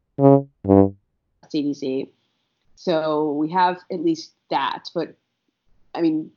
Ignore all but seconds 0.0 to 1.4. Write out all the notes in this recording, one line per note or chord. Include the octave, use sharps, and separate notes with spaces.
C#3
G2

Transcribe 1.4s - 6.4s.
CDC. So we have at least that, but I mean,